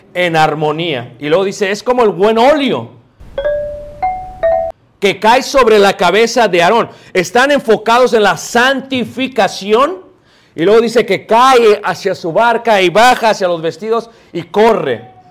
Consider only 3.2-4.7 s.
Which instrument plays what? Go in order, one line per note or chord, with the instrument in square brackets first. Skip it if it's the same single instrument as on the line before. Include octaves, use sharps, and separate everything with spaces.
[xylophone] C#5
D5
F#5
E5
F#5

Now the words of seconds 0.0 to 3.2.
En armonía. Y luego dice, es como el buen óleo